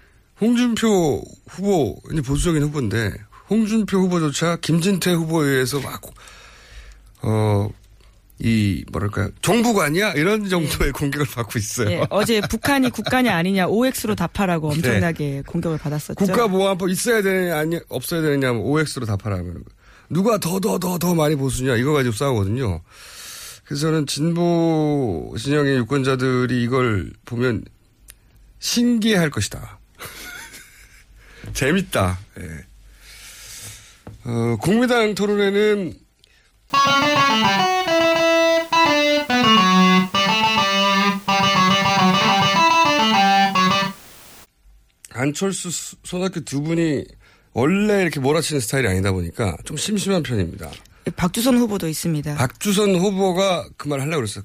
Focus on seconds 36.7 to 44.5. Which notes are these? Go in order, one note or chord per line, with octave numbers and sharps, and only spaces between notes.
C#4
C#4
D4
C#4
A3
G3
F#4
E4
E4
E4
E4
D4
B3
A3
F#3
G3
A3
A3
G3
G3
G3
F#3
G3
G3
F#3
G3
A3
G3
G3
E4
E4
D4
A3
G3
F#3
G3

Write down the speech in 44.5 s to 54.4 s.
안철수, 손학규 두 분이 원래 이렇게 몰아치는 스타일이 아니다 보니까 좀 심심한 편입니다. 박주선 후보도 있습니다. 박주선 후보가 그말 하려고 그랬어요.